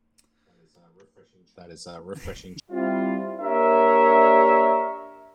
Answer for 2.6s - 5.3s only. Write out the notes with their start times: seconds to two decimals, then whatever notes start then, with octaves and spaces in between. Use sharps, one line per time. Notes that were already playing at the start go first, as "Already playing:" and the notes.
2.71 G3 C4 E4 F4
3.40 A#3 D4 G4 A#4 C#5 E5